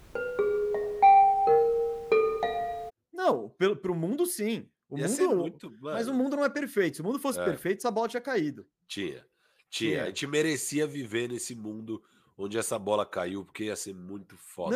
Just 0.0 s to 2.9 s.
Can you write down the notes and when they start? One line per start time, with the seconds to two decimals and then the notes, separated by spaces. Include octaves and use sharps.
0.15 B4
0.39 G#4
0.74 E5
1.02 G5
1.47 A#4
2.12 A4
2.43 F5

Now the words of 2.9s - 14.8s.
Não, pelo, pro mundo sim. O Ia mundo, muito, mas o mundo não é perfeito. Se o mundo fosse é. perfeito, essa bola tinha caído. Tinha. Tinha. A gente merecia viver nesse mundo onde essa bola caiu, porque ia ser muito foda.